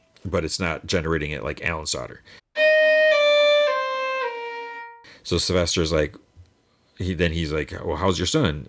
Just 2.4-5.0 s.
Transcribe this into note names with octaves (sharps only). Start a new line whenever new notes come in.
D#5
D5
C5
A#4